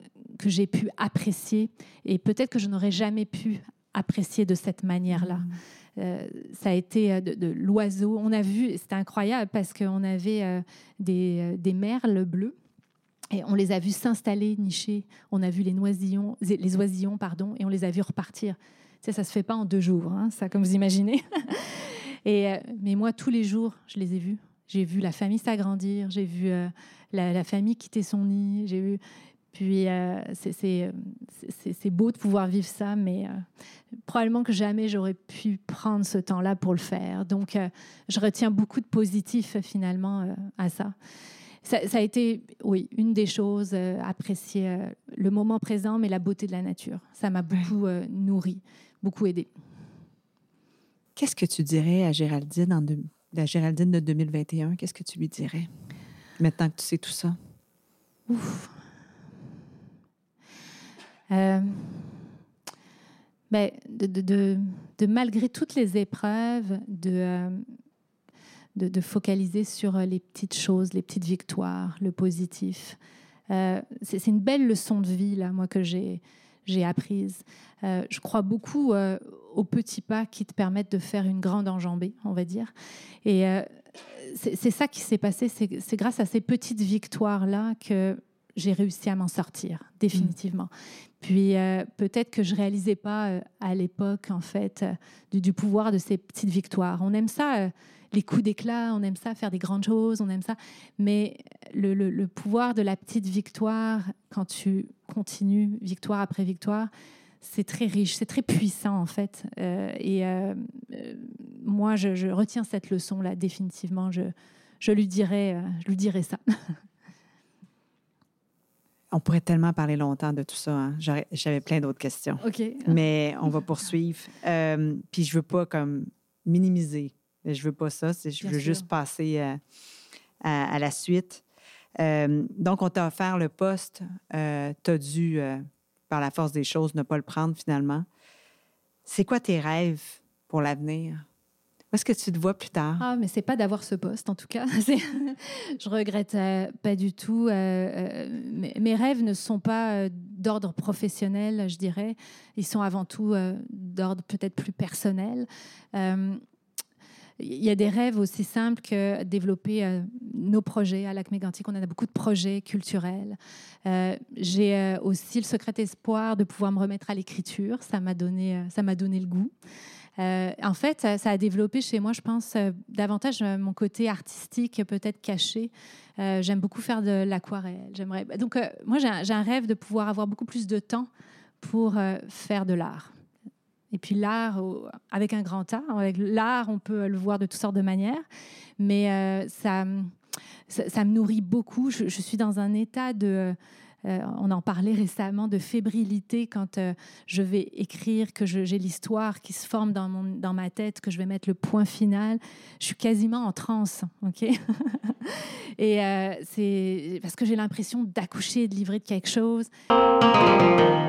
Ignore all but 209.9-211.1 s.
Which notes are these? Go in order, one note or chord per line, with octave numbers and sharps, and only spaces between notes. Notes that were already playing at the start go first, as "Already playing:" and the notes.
Already playing: A#3 C4
A#3
G#3
F3
G3
F3
D#3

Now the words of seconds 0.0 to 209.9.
que j'ai pu apprécier. Et peut-être que je n'aurais jamais pu apprécier de cette manière-là. Mmh. Euh, ça a été de, l'oiseau. On a vu, c'était incroyable parce qu'on avait des, des merles bleus. Et on les a vus s'installer, nicher. On a vu les noisillons, les oisillons, pardon, et on les a vus repartir. Ça, ça se fait pas en deux jours, hein, ça, comme vous imaginez. et, mais moi, tous les jours, je les ai vus. J'ai vu la famille s'agrandir, j'ai vu euh, la, famille quitter son nid, j'ai vu. Puis euh, c'est beau de pouvoir vivre ça, mais euh, probablement que jamais j'aurais pu prendre ce temps-là pour le faire. Donc je retiens beaucoup de positif finalement à ça. ça. ça. a été, oui, une des choses, apprécier le moment présent, mais la beauté de la nature. Ça m'a beaucoup nourri, beaucoup aidé. Qu'est-ce que tu dirais à Géraldine en, deux, la Géraldine de 2021, qu'est-ce que tu lui dirais maintenant que tu sais tout ça? Ouf. Euh, ben, de, malgré toutes les épreuves, euh, de, de, focaliser sur les petites choses, les petites victoires, le positif. Euh, c'est une belle leçon de vie, là, moi, que j'ai j'ai apprise. je crois beaucoup aux petits pas qui te permettent de faire une grande enjambée, on va dire. Et euh, c'est ça qui s'est passé. C'est grâce à ces petites victoires-là que j'ai réussi à m'en sortir, définitivement. Puis euh, peut-être que je réalisais pas euh, à l'époque, en fait, du, pouvoir de ces petites victoires. On aime ça, les coups d'éclat, on aime ça, faire des grandes choses, on aime ça. Mais le, pouvoir de la petite victoire, quand tu continues victoire après victoire, c'est très riche, c'est très puissant en fait. Euh, et euh, euh, moi, je, retiens cette leçon-là définitivement. Je, lui dirais, je lui dirais ça. on pourrait tellement parler longtemps de tout ça. Hein. J'avais plein d'autres questions. OK. Mais on va poursuivre. Euh, puis je veux pas comme minimiser. Je veux pas ça. Je veux juste passer à, à, la suite. Euh, donc, on t'a offert le poste. Euh, tu as dû, par la force des choses, ne pas le prendre finalement. C'est quoi tes rêves pour l'avenir? Est-ce que tu te vois plus tard? Ah, mais c'est pas d'avoir ce poste, en tout cas. je regrette euh, pas du tout. Euh, euh, mes, rêves ne sont pas d'ordre professionnel, je dirais. Ils sont avant tout d'ordre peut-être plus personnel. Il y a des rêves aussi simples que développer nos projets. À Lac Mégantic, on a beaucoup de projets culturels. J'ai aussi le secret espoir de pouvoir me remettre à l'écriture. Ça m'a donné, ça m'a donné le goût. Euh, en fait, ça, a développé chez moi, je pense, euh, davantage euh, mon côté artistique, peut-être caché. J'aime beaucoup faire de l'aquarelle. J'aimerais. Donc, moi, j'ai un, rêve de pouvoir avoir beaucoup plus de temps pour faire de l'art. Et puis l'art, avec un grand art, avec l'art, on peut le voir de toutes sortes de manières, mais ça, ça, me nourrit beaucoup. je, suis dans un état de euh, on en parlait récemment de fébrilité quand euh, je vais écrire, que j'ai l'histoire qui se forme dans, mon, dans ma tête, que je vais mettre le point final. Je suis quasiment en transe, ok? Et euh, c'est parce que j'ai l'impression d'accoucher, de livrer de quelque chose.